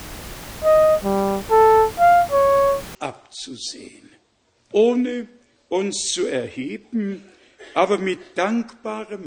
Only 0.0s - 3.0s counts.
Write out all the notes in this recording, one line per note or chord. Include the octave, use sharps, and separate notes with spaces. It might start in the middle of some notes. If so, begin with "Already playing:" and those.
D#5
G3
A4
F5
C#5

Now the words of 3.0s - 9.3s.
abzusehen. Ohne uns zu erheben, aber mit dankbarem